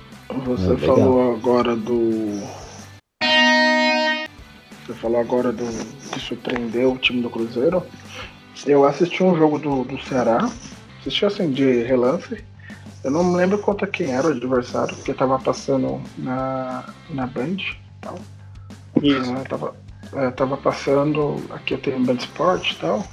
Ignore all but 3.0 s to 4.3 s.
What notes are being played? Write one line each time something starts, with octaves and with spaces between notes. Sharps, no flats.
B3 D#4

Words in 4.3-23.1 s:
Você falou agora do que surpreendeu o time do Cruzeiro. Eu assisti um jogo do, do Ceará, assisti assim de relance. Eu não me lembro contra quem era o adversário, porque tava passando na, na Band e tal. Isso. É, tava, é, tava passando. Aqui eu tenho Band Sport e tal.